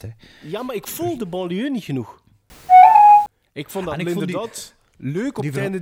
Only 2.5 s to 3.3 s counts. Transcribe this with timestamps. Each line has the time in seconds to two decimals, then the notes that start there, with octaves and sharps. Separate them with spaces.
2.70 F#5
2.83 A5
2.94 G#5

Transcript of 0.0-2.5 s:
Hè. Ja, maar ik voel de banlieue niet genoeg.